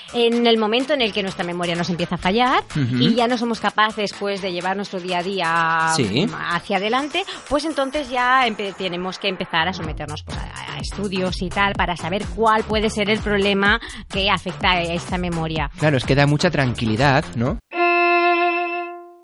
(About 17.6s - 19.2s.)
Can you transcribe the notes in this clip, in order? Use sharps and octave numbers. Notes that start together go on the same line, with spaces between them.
F4 E7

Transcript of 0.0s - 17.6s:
En el momento en el que nuestra memoria nos empieza a fallar Ujú. y ya no somos capaces pues de llevar nuestro día a día Sí. hacia adelante, pues entonces ya tenemos que empezar a someternos pues, a, estudios y tal para saber cuál puede ser el problema que afecta a esta memoria. Claro, es que da mucha tranquilidad, ¿no?